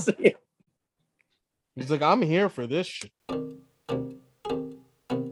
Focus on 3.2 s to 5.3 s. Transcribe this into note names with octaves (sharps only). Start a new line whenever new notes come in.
F2 D#3 D5
D2 C3 D#3 D5
G#4
F2 D#3 G4
C3 D#3 B3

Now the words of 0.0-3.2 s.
see it. He's like, I'm here for this shit.